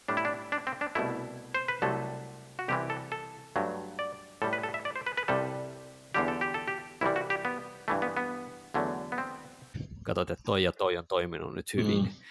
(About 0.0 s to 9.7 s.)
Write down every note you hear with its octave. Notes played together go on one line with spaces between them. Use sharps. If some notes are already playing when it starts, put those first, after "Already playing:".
A2 G3 D4
E4
D4
D4
C4
D4
C2 B2 A3 E4
C5
B4
C2 C3 F#3 A3 A4
F#4
C2 C3 E3 G4
A4
A4
G2 F#3 A3
D5
A2 G3 A4
B4
A4
E5
D5
C5
B4
B4
C2 C3 G3 A4
E2 D3 G3 G4
A4
G4
A4
G4
C2 C3 E3 G3 E4
F#4
G4
B3
G2 E3 A3
B3
B3
E2 D3 F#3 A3
B3
C4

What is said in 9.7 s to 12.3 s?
katsot, että toi ja toi on toiminut nyt hyvin.